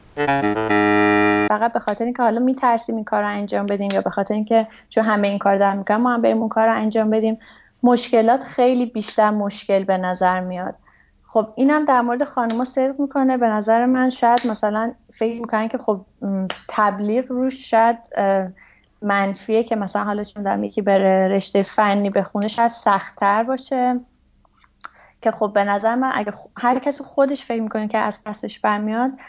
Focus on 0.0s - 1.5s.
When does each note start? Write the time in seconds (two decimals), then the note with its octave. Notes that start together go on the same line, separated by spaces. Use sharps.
0.18 D3
0.27 C#3
0.42 G#2
0.55 A2
0.69 G#2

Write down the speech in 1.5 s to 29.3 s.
فقط به خاطر اینکه حالا میترسیم این کار رو انجام بدیم یا به خاطر اینکه چون همه این کار دارن می‌کنن ما هم بریم اون کار رو انجام بدیم. مشکلات خیلی بیشتر مشکل به نظر میاد. خب اینم در مورد خانوما صدق می‌کنه. به نظر من شاید مثلا فکر می‌کنن که خب تبلیغ روش شاید منفیه که مثلا حالا چون دارم یکی بره رشته فنی بخونه شاید سختتر باشه. که خب به نظر من اگه هر کسی خودش فکر می‌کنه که از پسش برمیاد